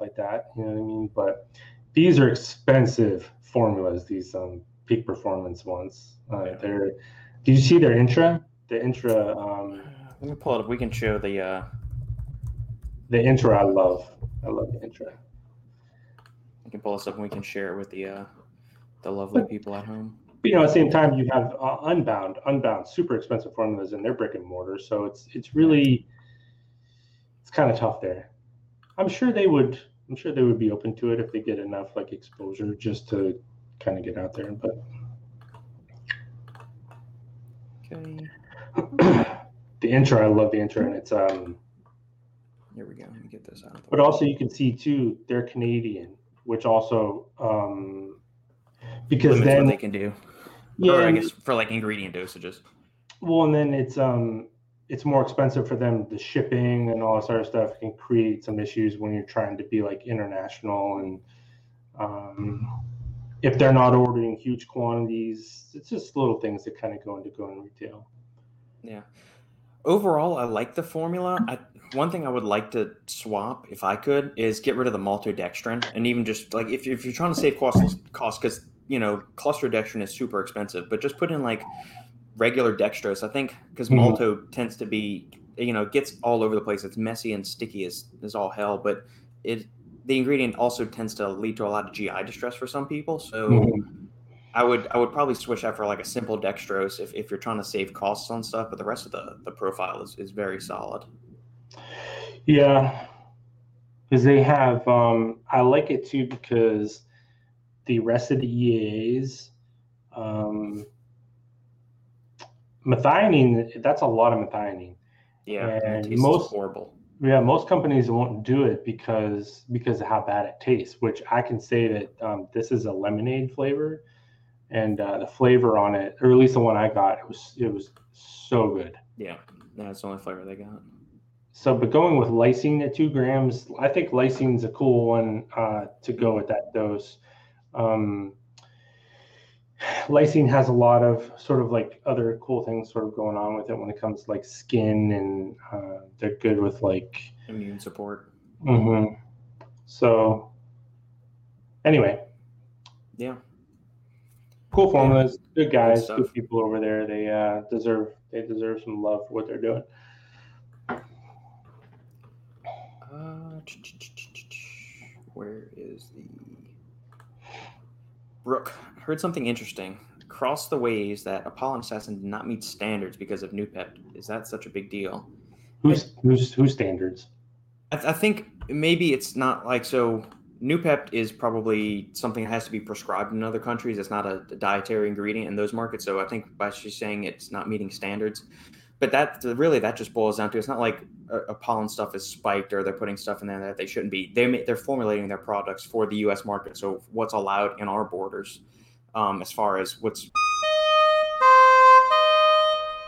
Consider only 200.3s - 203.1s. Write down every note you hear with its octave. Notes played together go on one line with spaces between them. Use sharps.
D#6
D#5
C5
D#5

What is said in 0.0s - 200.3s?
like that. You know what I mean? But these are expensive formulas. These um, peak performance ones. Uh, Yeah. They're. Do you see their intra? The intra. Um, Let me pull it up. We can show the. Uh, the intra. I love. I love the intra. we can pull this up and we can share it with the uh, the lovely people at home. But you know, at the same time, you have uh, unbound, unbound, super expensive formulas in their brick and mortar. So it's it's really it's kind of tough there. I'm sure they would. I'm sure they would be open to it if they get enough like exposure just to kind of get out there. But Okay. the intro, I love the intro, and it's um. Here we go. Let me get this out. But way. also, you can see too, they're Canadian, which also um, because limits then what they can do. yeah, or I guess for like ingredient dosages. Well, and then it's um it's more expensive for them. The shipping and all this other stuff can create some issues when you're trying to be like international and um, if they're not ordering huge quantities, it's just little things that kind of go into going retail. Yeah. Overall, I like the formula. I, one thing I would like to swap, if I could, is get rid of the maltodextrin, and even just like if, if you're trying to save costs, cost because you know cluster dextrin is super expensive, but just put in like regular dextrose. I think because Mhm. malto tends to be, you know, gets all over the place. It's messy and sticky as as all hell, but it the ingredient also tends to lead to a lot of GI distress for some people. So. Mhm. I would I would probably switch out for like a simple dextrose if, if you're trying to save costs on stuff, but the rest of the, the profile is, is very solid. Yeah, because they have. Um, I like it too because the rest of the EAs um, methionine. That's a lot of methionine. Yeah, And most- horrible. Yeah, most companies won't do it because because of how bad it tastes. Which I can say that um, this is a lemonade flavor, and uh, the flavor on it, or at least the one I got, it was it was so good. Yeah, that's the only flavor they got. So, but going with lysine at two grams, I think lysine's a cool one uh, to go with that dose. Um, lysine has a lot of sort of like other cool things sort of going on with it when it comes to like skin, and uh, they're good with like. Immune support. hmm So, anyway, Yeah, cool formulas, good guys, stuff. good people over there. They uh, deserve they deserve some love for what they're doing. Uh, where is the Brooke? Heard something interesting. Across the ways that Apollon Assassin did not meet standards because of Noopept. Is that such a big deal? Who's who's who's standards? I, th- I think maybe it's not like so. Noopept is probably something that has to be prescribed in other countries. It's not a, a dietary ingredient in those markets. So I think by she's saying it's not meeting standards, but that really that just boils down to it's not like a, Apollon stuff is spiked or they're putting stuff in there that they shouldn't be. They they're formulating their products for the U.S. market. So what's allowed in our borders, um, as far as what's